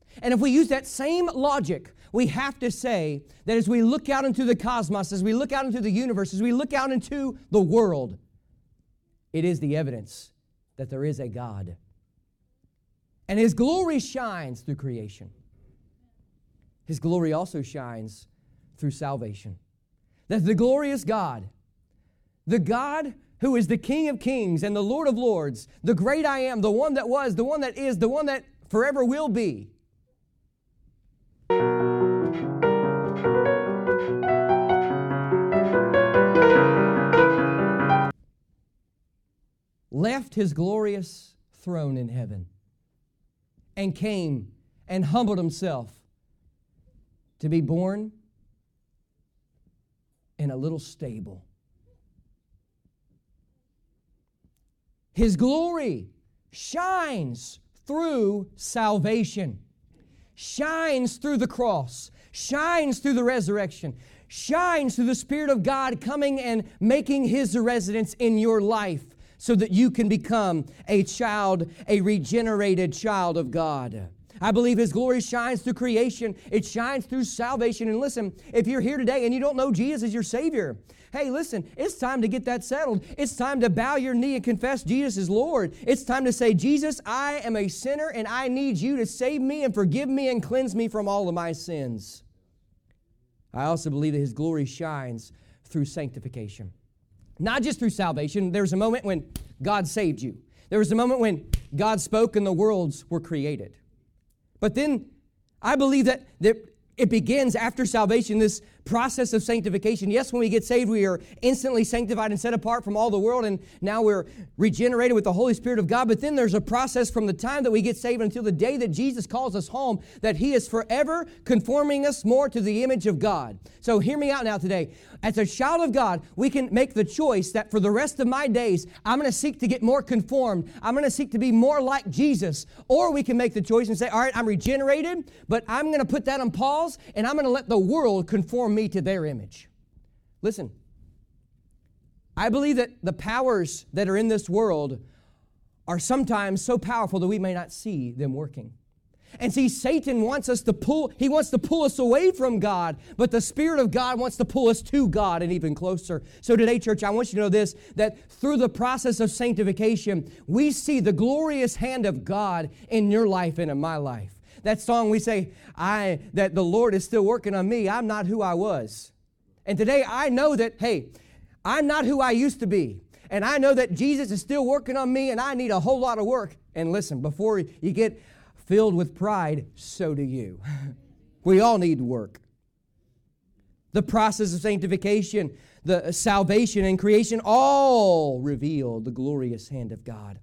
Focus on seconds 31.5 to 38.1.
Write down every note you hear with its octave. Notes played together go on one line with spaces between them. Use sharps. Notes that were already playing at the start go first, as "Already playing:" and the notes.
Already playing: F#3 A#4
B2
B2
F#3
E3
C#3
G3 A#4
C#3
G3
B2 A#4
B4
B2 C#5
G3
F#3 B4
B2
F#5
B2 E5
F#3 G5
F#3 F#5
C#3
C#3
F#3
G3 E5
A#2 B4
A#2 C#5
G3 B4
E3 B4
A#4
B4
C#3
G3
C#3
A#4
E3 B4
C#3
G3
C#3
G5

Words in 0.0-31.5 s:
And if we use that same logic, we have to say that as we look out into the cosmos, as we look out into the universe, as we look out into the world, it is the evidence that there is a God. And His glory shines through creation. His glory also shines through salvation. That the glorious God, the God who is the King of kings and the Lord of lords, the great I am, the one that was, the one that is, the one that forever will be,